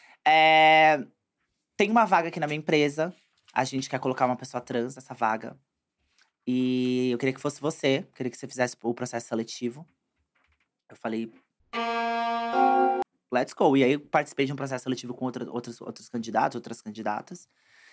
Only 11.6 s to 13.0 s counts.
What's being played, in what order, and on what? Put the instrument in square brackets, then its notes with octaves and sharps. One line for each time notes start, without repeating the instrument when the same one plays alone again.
[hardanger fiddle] A#3 [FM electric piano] D6
[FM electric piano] C4 F#4 F6 [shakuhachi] G5